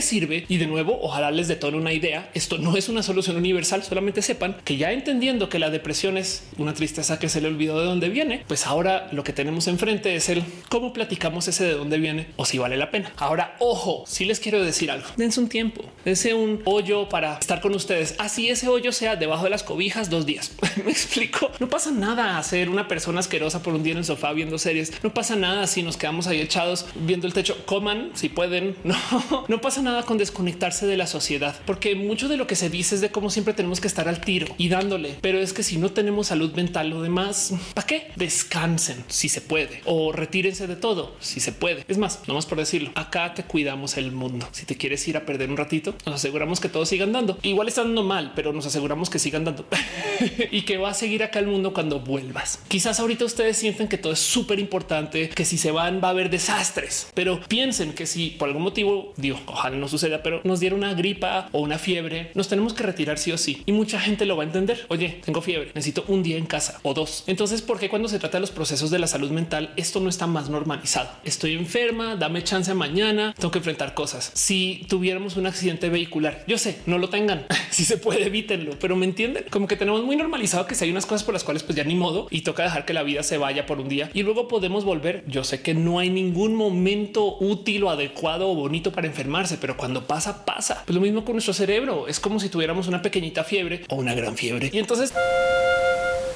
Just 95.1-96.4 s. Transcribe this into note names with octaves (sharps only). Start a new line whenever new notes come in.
C5 F5